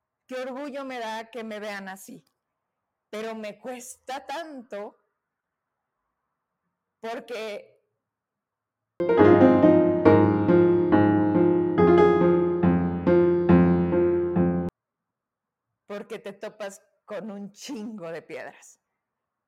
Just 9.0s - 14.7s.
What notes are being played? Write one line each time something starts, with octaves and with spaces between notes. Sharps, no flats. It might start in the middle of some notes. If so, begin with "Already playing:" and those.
Already playing: F3 C5
A#4
G#2 G#4
F4
D#4
C4
F3 D#4
G#2 A#4
F3
G#2
F3
F2 G#4
F4
G#4
F3
F2
F3
F2
F3
F2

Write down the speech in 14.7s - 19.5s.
porque te topas con un chingo de piedras.